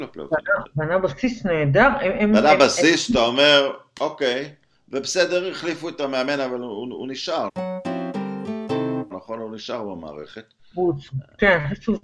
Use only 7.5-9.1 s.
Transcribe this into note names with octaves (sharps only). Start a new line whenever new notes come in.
F#3 F#5
F3 C4 C#4 E4 F#4
D3 G3 C4 A#4
A3 G4
C3 D#3 C4 E4 A4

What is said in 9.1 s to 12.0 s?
נכון? הוא נשאר במערכת. כן,